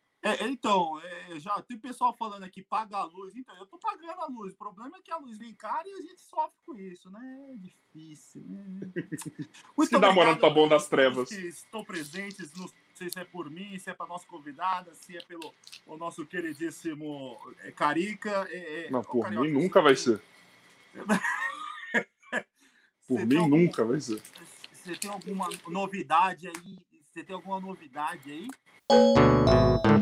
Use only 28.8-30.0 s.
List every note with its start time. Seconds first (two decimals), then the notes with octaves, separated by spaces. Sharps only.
28.90 A#3 A4 B4 C#5 G#5
29.16 D2 B2 D3
29.47 G#1 B2 E5
29.84 A2 D3 G#3 A3 A#4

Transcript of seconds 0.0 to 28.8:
É, então, é, já tem pessoal falando aqui, paga a luz. Então, eu tô pagando a luz. O problema é que a luz vem cara e a gente sofre com isso, né? É difícil, né? Muito que dá morando pra bom das trevas. Que estão presentes, não sei se é por mim, se é para nossa convidada, se é pelo o nosso queridíssimo é, Carica. É, é não, por mim nunca vai ser. por mim algum... nunca vai ser. Você tem alguma novidade aí? Você tem alguma novidade aí?